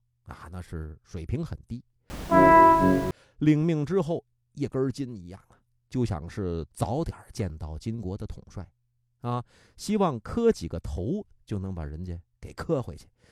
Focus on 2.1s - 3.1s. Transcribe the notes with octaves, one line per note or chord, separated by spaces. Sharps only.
F#2 D#3 F#3 E4
F#2 C#3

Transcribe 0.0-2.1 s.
啊那是水平很低，